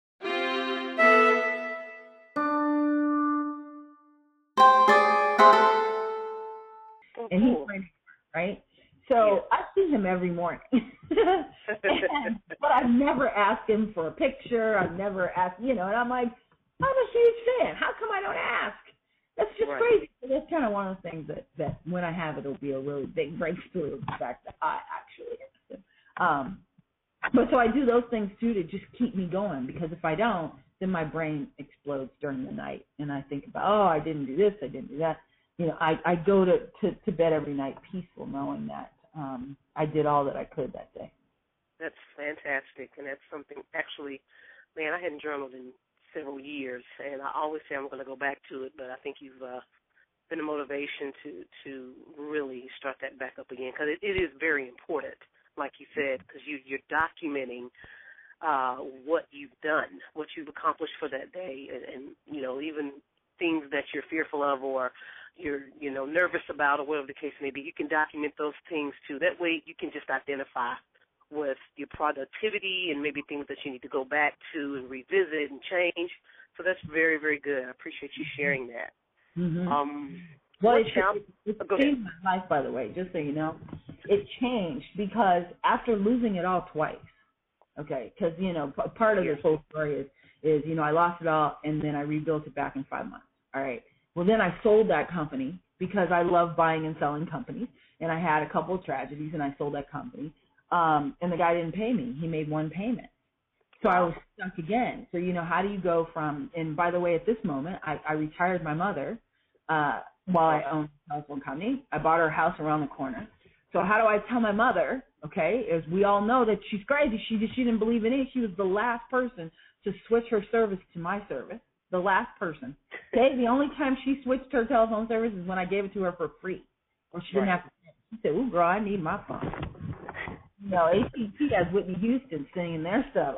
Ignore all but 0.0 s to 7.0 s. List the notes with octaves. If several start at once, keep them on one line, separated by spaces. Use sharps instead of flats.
C4 F4 G4
B3 A4 E5
D4
C5 G5
G#4 D5 D#6
G#4 C5 E5 F#5
A4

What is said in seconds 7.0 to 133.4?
Oh, And he's cool. my neighbor, right? So Yeah. I see him every morning. and, but I've never asked him for a picture. I've never asked, you know, and I'm like, I'm a huge fan. How come I don't ask? That's just Right. crazy. So that's kind of one of the things that, that when I have it, it'll be a really big breakthrough of the fact that I actually. Um, but so I do those things too to just keep me going because if I don't, then my brain explodes during the night and I think about, oh, I didn't do this, I didn't do that. You know, I, I go to, to, to bed every night peaceful knowing that um, I did all that I could that day. That's fantastic, and that's something. Actually, man, I hadn't journaled in several years, and I always say I'm going to go back to it. But I think you've uh, been a motivation to to really start that back up again because it, it is very important, like you said, because you you're documenting uh what you've done, what you've accomplished for that day, and, and you know even things that you're fearful of or you're you know nervous about or whatever the case may be. You can document those things too. That way you can just identify with your productivity and maybe things that you need to go back to and revisit and change. So that's very, very good. I appreciate you sharing that. Mm-hmm. Um, Well, what it, chal- it, it Oh, changed my life, by the way, just so you know. It changed because after losing it all twice, okay, because, you know, p- part of this whole story is, is, you know, I lost it all and then I rebuilt it back in five months. All right. Well, then I sold that company because I love buying and selling companies and I had a couple of tragedies and I sold that company. Um, and the guy didn't pay me. He made one payment. So I was stuck again. So, you know, how do you go from, and by the way, at this moment, I, I retired my mother, uh, while I owned a telephone company. I bought her house around the corner. So how do I tell my mother, okay, is we all know that she's crazy. She just, she didn't believe in it. She was the last person to switch her service to my service. The last person. Okay, the only time she switched her telephone service is when I gave it to her for free. Or she didn't Right. have to. She said, ooh, girl, I need my phone. You know, AT&T has Whitney Houston singing their stuff.